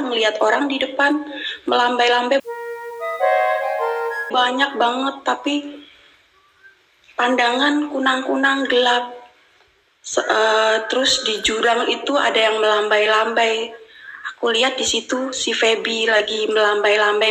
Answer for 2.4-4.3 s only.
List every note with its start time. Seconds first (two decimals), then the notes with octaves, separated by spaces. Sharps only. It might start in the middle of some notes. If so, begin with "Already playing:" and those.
2.45 A#4
2.99 E5 D#6
3.19 C5 C#5 D#5 F#5
3.61 G5 G#5
3.79 A#4 G5 A5 C6
4.09 G#6